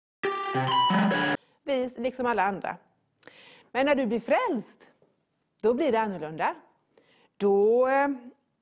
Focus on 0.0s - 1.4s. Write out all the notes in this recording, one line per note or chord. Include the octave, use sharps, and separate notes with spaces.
G4
C3
B5 C6
F#3 G#3
D3 C#5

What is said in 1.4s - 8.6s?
Vi liksom alla andra. Men när du blir frälst, då blir det annorlunda. Då, eh,